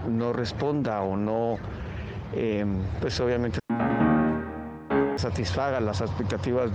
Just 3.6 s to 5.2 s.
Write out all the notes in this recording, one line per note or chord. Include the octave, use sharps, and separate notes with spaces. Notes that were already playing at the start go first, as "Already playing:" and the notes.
A#2
C#2 C#3
A#2
D#2 D#3
C#2 C#3